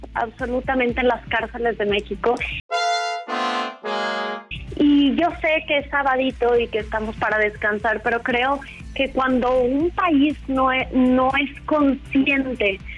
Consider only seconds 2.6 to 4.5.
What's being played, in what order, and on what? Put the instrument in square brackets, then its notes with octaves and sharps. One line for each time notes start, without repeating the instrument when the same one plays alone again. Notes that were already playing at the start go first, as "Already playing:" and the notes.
[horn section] A4 B4 F5
A3 B3 C4 D4 F4
F#3 G#3 A#3 G#4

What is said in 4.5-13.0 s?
Y yo sé que es sabadito y que estamos para descansar, pero creo que cuando un país no es, no es consciente